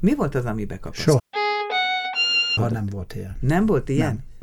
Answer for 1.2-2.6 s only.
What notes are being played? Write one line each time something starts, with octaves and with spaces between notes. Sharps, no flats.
G#4
F#5
F6